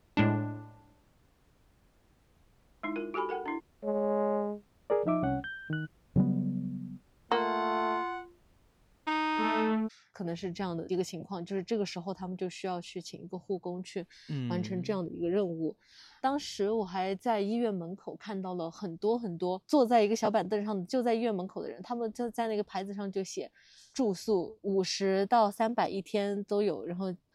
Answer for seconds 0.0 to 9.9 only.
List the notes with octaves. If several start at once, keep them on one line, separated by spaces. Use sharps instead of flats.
A2 G#3 D4
G#3 D#4 E4
F4 A#4
F#4 G4 A4 G#5 B5
A4 A#4 F#5 G5
D4 E4
G#3 C#5
G#4 A#4 D5
F3 D#4 E5 D6
C2 C#4 F#5
G6
D#3 F#6
C#3 F#3 G3 B3
A3 A#3 F4 F#5
D#4
A3